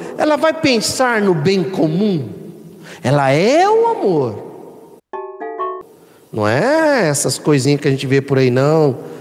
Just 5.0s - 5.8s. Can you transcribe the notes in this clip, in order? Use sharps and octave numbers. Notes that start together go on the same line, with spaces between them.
F#4 G4 D#5 G#5 A5
D#4 A4 F5 G#5
F#4 D#5 E5 A5 C6 C#6